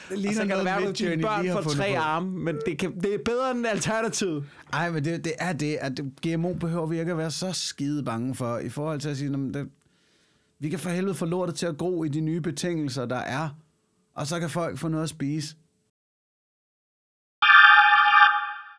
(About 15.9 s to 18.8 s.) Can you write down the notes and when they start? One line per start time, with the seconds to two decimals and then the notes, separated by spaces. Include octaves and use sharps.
17.42 G#5 D6 D#6 F6 G6 A6